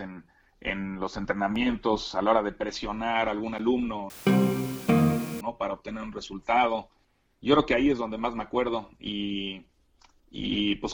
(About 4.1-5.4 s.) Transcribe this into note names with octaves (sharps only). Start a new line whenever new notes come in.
C2 C3 G3
F2 D#3 A#3 D#4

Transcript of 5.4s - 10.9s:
¿no? Para obtener un resultado. Yo creo que ahí es donde más me acuerdo y, y pues